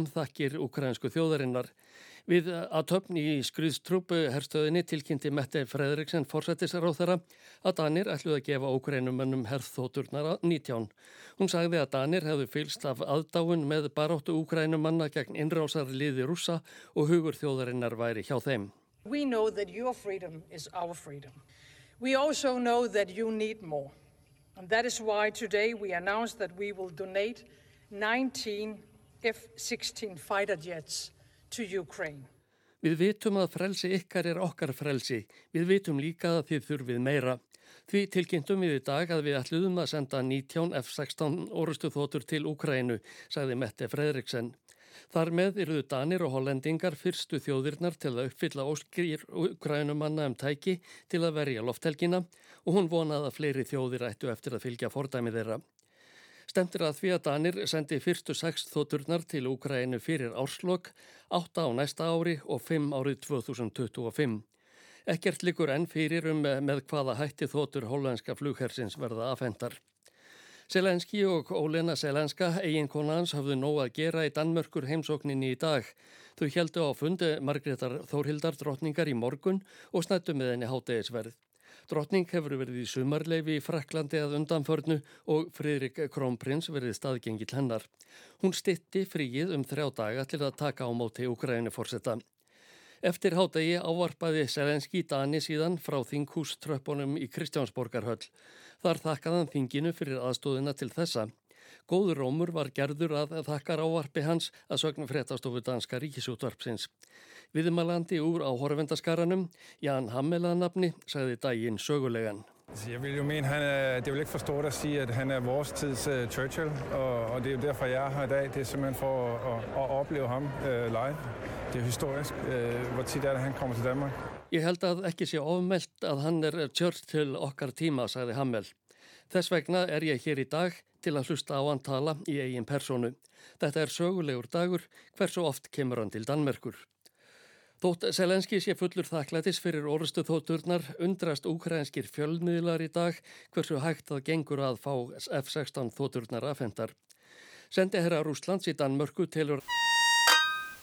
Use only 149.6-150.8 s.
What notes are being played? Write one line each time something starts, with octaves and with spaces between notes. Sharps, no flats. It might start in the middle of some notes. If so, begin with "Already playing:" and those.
A#5
D#6 F6 G6